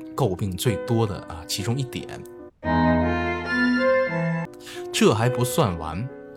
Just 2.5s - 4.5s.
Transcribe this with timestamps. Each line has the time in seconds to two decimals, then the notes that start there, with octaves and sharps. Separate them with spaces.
2.64 E2 G#3 D#4
3.02 F4 A4
3.46 B3 F6 A6
3.78 C5
4.10 E3 A5